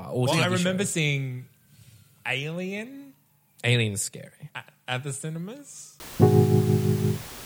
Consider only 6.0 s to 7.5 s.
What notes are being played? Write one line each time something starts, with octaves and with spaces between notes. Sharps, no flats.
G#2 B2 D#3 G#3 F#4 G#4